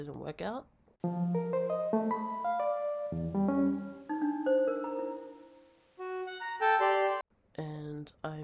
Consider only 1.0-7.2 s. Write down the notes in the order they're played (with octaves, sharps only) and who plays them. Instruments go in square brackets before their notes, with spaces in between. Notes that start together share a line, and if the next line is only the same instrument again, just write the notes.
[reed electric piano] F3
A#4
C5
D#5
A3
B5
F5
D5
E2
G3
C#4
[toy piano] D#4
D4
C5
A#4
A#5
E4
[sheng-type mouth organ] F#4
F#5
A#5
A4 G5 A5
G4 D5 C6